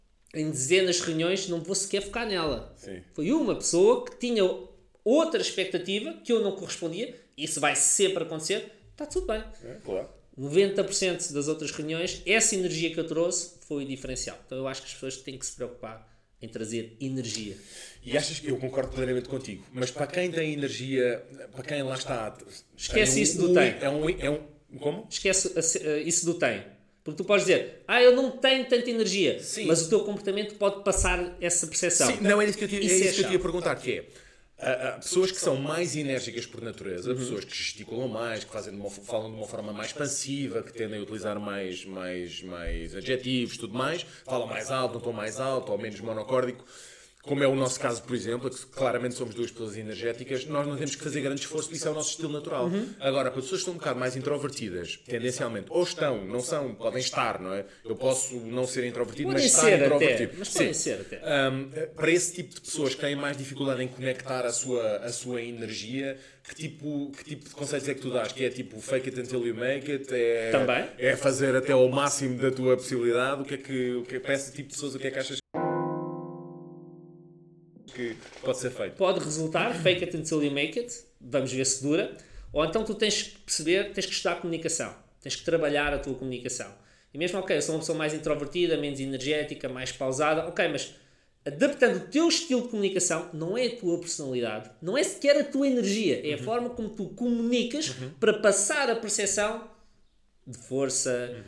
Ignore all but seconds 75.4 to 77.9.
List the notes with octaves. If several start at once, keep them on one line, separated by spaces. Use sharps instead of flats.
D#3 F3 C4 B4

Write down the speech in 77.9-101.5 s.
que pode ser feito? Pode resultar, fake it until you make it, vamos ver se dura, ou então tu tens que perceber, tens que estudar comunicação, tens que trabalhar a tua comunicação. E mesmo, ok, eu sou uma pessoa mais introvertida, menos energética, mais pausada, ok, mas adaptando o teu estilo de comunicação, não é a tua personalidade, não é sequer a tua energia, é a forma como tu comunicas para passar a percepção de força,